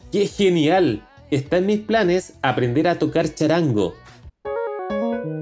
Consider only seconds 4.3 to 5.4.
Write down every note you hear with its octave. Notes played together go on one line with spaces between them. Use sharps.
G#4 C#5
A#4
G#4
F#4
G#3 C#5
A#3
B4
D#3